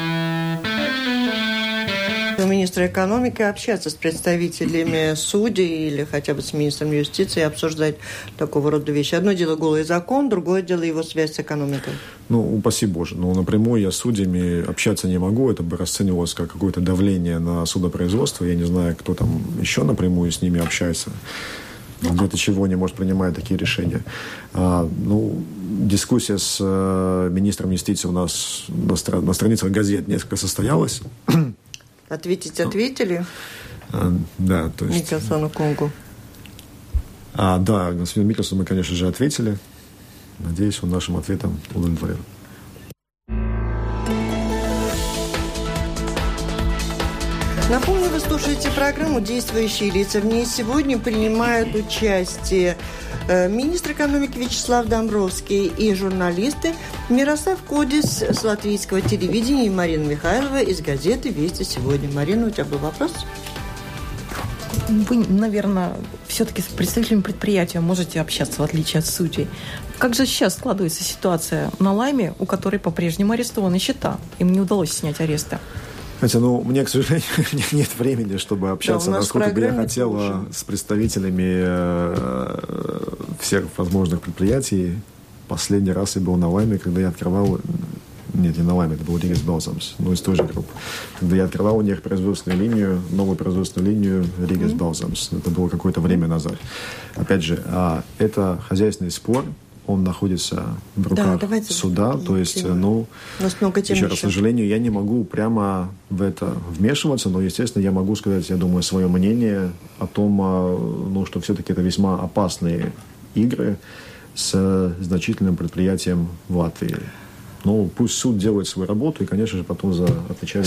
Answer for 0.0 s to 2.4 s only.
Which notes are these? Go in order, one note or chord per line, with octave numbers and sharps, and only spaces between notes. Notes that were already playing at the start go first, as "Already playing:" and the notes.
Already playing: E3
A3
D4
C4
B3
A3
G3
A3